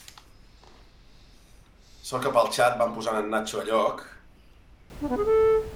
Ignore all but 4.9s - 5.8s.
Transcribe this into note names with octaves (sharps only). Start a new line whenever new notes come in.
D4
B3
G#4
A4